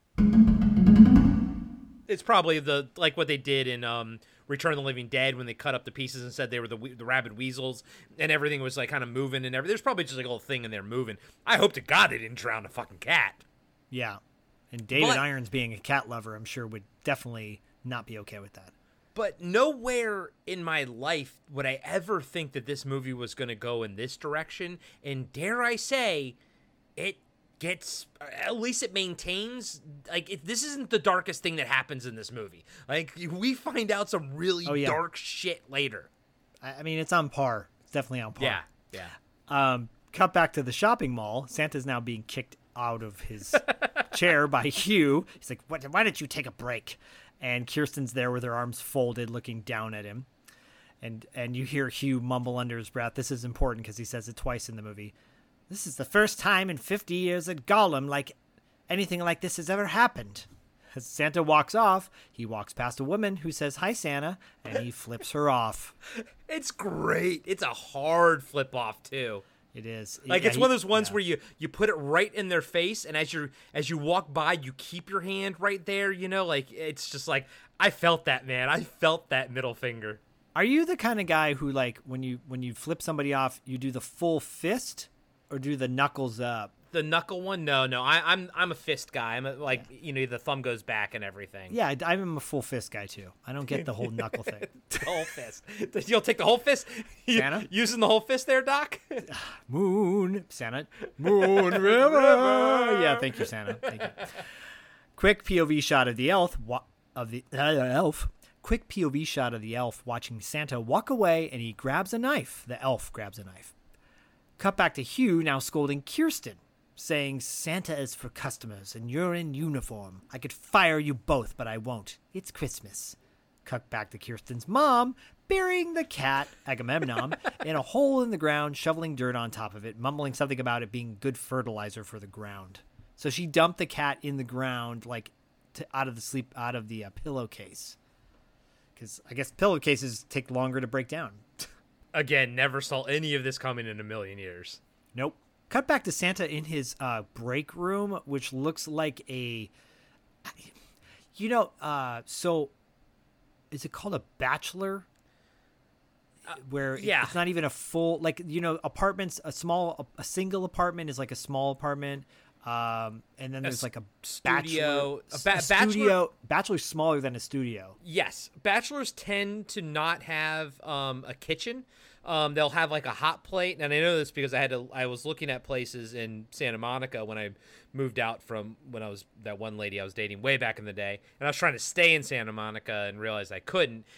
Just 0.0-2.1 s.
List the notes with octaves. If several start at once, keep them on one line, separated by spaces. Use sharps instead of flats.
G#3
A3
A3
G#3
F#3
G#3
A3
B3
C#4
B3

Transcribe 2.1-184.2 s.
it's probably the like what they did in um Return of the Living Dead when they cut up the pieces and said they were the the rabid weasels and everything was like kind of moving and everything. There's probably just like a little thing in there moving. I hope to God they didn't drown a fucking cat. Yeah, and David But- Irons being a cat lover, I'm sure would definitely not be okay with that. But nowhere in my life would I ever think that this movie was going to go in this direction. And dare I say, it gets at least it maintains like it, this isn't the darkest thing that happens in this movie. Like we find out some really Oh, yeah. dark shit later. I, I mean, it's on par. It's definitely on par. Yeah, yeah. Um, cut back to the shopping mall. Santa's now being kicked out of his chair by Hugh. He's like, what, "Why don't you take a break?" And Kirsten's there with her arms folded, looking down at him. And and you hear Hugh mumble under his breath. This is important because he says it twice in the movie. This is the first time in 50 years at Gollum like anything like this has ever happened. As Santa walks off, he walks past a woman who says, Hi, Santa, and he flips her off. It's great. It's a hard flip off too. It is. Like it's one of those ones yeah. where you you put it right in their face, and as you as you walk by, you keep your hand right there. You know, like it's just like I felt that man. I felt that middle finger. Are you the kind of guy who like when you when you flip somebody off, you do the full fist or do the knuckles up? The knuckle one, no, no. I, I'm I'm a fist guy. I'm a, like you know the thumb goes back and everything. Yeah, I- I'm a full fist guy too. I don't get the whole knuckle thing. The whole fist. You'll take the whole fist. You- Santa? using the whole fist there, Doc. Moon, Santa, Moon River. Yeah, thank you, Santa. Thank you. Quick POV shot of the elf wa- of the uh, elf. Quick POV shot of the elf watching Santa walk away, and he grabs a knife. The elf grabs a knife. Cut back to Hugh now scolding Kirsten, saying Santa is for customers, and you're in uniform. I could fire you both, but I won't. It's Christmas. Cut back to Kirsten's mom, burying the cat, Agamemnon, in a hole in the ground, shoveling dirt on top of it, mumbling something about it being good fertilizer for the ground. So she dumped the cat in the ground, like to, out of the sleep, out of the uh, pillowcase. Because I guess pillowcases take longer to break down. Again, never saw any of this coming in a million years. Nope. Cut back to Santa in his uh, break room, which looks like a, you know, uh, so is it called a bachelor? Where it- yeah. it's not even a full like you know apartments. A small, a, single apartment is like a small apartment, um, and then there's like a studio- bachelor, a ba- a studio. Bachelor's smaller than a studio. Yes, bachelors tend to not have um, a kitchen. Um, they'll have like a hot plate, and I know this because I had to. I was looking at places in Santa Monica when I moved out from when I was that one lady I was dating way back in the day, and I was trying to stay in Santa Monica and realized I couldn't.